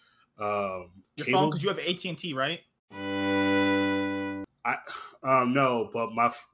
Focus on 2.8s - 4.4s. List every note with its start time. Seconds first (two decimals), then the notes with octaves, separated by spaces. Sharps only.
2.95 G2 B4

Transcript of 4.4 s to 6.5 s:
I um no, but my